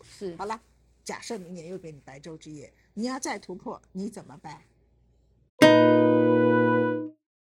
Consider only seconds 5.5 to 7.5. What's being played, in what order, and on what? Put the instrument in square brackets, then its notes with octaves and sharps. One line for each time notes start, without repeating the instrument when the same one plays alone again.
[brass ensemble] A#2 B4 [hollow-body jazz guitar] D#4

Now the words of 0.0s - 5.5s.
是好了，假设明年又给你白昼之夜，你要再突破，你怎么办？